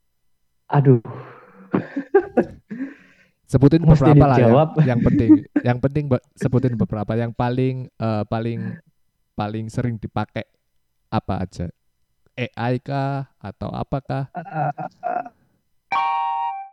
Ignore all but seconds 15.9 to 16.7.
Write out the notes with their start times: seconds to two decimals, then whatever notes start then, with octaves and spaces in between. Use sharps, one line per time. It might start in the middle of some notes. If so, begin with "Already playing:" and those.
15.92 G5 A#5 C#6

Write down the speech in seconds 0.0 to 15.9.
Aduh. sebutin beberapa lah yang, yang penting. Yang penting sebutin beberapa yang paling uh, paling paling sering dipakai apa aja? AI kah atau apakah? Uh, uh,